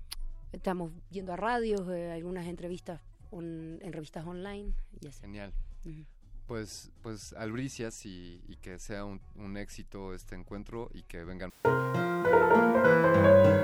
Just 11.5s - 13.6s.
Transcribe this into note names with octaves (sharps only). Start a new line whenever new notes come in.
C3 A#4
F3
F3 B4
A#4
A4
A#3 A#4
C5
E3 B4
C5
G2
C#5
D#3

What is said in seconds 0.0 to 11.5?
estamos yendo a radios eh, algunas entrevistas on- en revistas online y así. Genial. Pues, pues albricias y, y que sea un, un éxito este encuentro y que vengan